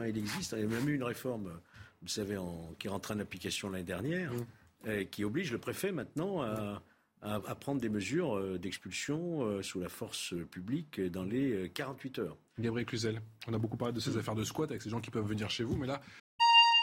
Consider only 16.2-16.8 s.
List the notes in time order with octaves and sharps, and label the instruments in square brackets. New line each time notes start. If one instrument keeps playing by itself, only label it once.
[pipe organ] A#5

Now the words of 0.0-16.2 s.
Hein. Il existe. Il y a même eu une réforme vous savez, qui est rentré en application l'année dernière, mmh. qui oblige le préfet maintenant à, prendre des mesures euh, d'expulsion euh, sous la force publique dans les 48 euh, heures. Gabriel Cluzel, on a beaucoup parlé de ces mmh. affaires de squat avec ces gens qui peuvent venir chez vous, mais là,